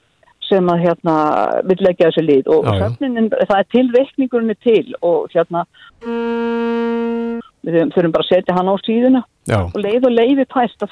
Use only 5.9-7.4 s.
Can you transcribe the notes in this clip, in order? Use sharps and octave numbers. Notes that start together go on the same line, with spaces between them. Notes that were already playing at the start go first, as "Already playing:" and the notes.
A#3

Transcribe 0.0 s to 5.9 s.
sem að hérna vil leggja þessu lið og Já, já. söfnin, það er til reikningurinn er til og hérna